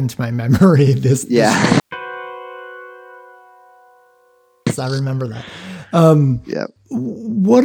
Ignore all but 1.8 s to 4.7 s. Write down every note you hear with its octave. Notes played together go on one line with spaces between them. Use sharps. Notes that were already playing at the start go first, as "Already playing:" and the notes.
F#4 B4 C5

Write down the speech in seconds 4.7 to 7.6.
this I remember that. Um, yeah. What